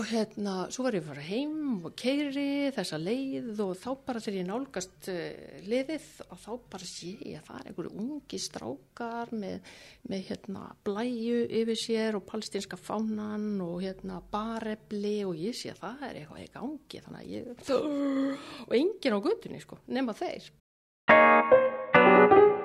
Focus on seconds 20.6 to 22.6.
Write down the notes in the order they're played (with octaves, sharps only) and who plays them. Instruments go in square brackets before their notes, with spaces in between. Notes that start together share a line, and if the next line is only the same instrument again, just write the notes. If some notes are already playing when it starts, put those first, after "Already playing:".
[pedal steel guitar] A#3 D#4 G#4 C#5 [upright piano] D#5
[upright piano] C5
[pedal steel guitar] F#3 B3 D4 [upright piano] B4
[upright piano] G4
G#4
G4
G#4